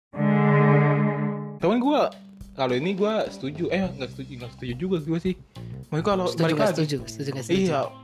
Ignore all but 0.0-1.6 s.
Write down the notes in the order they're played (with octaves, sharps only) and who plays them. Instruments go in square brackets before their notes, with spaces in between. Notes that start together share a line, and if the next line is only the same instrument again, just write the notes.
[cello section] D3 G#3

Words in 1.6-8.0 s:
Temen gue kalau ini gue setuju, eh nggak setuju nggak setuju juga gue sih. Mereka kalau Setuju mereka gak setuju? Setuju gak setuju? iya,